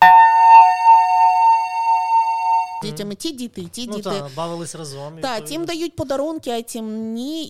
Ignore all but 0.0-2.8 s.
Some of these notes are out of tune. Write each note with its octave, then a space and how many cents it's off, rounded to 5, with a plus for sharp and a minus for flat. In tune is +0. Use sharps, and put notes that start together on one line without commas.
F#5 -10 A#5 -45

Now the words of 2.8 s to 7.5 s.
дітям і ті діти, і ті ну, діти та, бавились разом. Так, тим дають подарунки, а тим ні.